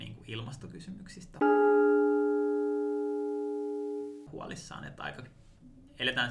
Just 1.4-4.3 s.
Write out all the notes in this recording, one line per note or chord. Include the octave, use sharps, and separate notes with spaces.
D4 G#4 G#5 F6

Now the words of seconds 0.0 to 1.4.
niin kuin ilmastokysymyksistä